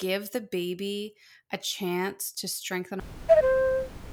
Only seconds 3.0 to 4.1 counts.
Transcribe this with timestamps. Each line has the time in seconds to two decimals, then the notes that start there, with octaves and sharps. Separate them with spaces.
3.29 E5
3.36 D#5
3.42 C5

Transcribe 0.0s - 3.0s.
give the baby a chance to strengthen